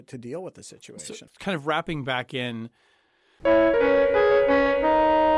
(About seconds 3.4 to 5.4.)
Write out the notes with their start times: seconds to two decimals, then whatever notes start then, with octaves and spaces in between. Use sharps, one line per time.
3.45 E4 C#5
3.74 A#4
3.80 C#4 B4
4.14 G#4 B4
4.31 C#5
4.48 C#4 B4
4.66 C#5
4.83 D#4